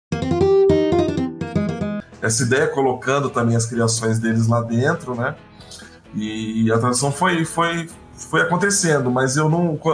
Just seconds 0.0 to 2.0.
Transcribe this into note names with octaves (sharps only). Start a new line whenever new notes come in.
A#3
C4
F4
G4
D#4
F4
D#4
D4
C4
A#3
G#3
A#3
G#3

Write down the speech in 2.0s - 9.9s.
essa ideia, colocando também as criações deles lá dentro, né? E a tradução foi, foi, foi acontecendo, mas eu não.